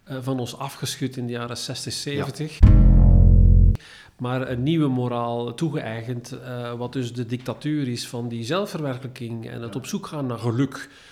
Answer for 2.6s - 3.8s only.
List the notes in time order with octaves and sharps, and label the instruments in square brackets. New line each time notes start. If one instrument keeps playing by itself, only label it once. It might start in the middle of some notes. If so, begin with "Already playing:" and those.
[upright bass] F1 G#2